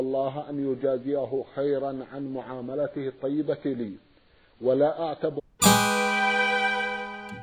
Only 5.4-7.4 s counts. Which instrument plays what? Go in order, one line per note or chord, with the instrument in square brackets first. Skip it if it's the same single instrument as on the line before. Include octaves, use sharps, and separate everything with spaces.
[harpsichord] G#3 G#5 D6 [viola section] B4 G5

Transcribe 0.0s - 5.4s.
الله أن يجازيه خيرا عن معاملته الطيبة لي ولا أعتب